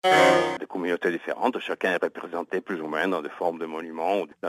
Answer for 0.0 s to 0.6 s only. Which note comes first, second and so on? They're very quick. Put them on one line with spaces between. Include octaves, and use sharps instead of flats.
F#3 D#3 F#2 F3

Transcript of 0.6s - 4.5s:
des communautés différentes, chacun est représenté plus ou moins dans des formes de monuments, dans